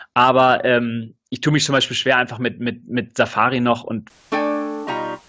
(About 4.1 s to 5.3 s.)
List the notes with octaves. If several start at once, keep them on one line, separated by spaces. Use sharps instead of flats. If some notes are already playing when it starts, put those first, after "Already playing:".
A3 D4 A4 D5 G5 G#5
B2 G3 D#4 F4 A#5